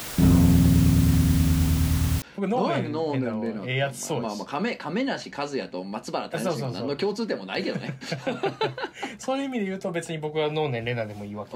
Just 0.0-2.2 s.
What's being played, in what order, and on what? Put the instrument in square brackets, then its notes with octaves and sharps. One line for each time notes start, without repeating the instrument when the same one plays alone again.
[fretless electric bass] D#1 A#1 F2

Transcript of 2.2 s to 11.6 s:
僕ノー何ノーネンネンレナの。ええやつそうです。まあまあ亀亀梨和也と松原谷志そうそうそう。も何の共通点もないけどね。そういう意味で言うと別に僕はノーネンレナでもいいわけ。